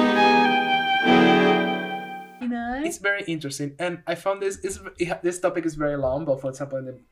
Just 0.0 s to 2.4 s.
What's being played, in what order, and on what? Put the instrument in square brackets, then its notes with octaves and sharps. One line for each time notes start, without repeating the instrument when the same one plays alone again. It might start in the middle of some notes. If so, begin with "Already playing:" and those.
Already playing: [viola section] G#3 B3 D#4 G4
[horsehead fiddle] G#5
G5
[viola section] D3 F#3 B3 E4 G#4